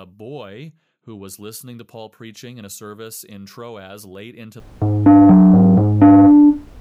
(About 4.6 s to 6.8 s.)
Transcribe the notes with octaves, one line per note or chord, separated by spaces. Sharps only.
G#2
D4
F#3
G#2
G#2
D4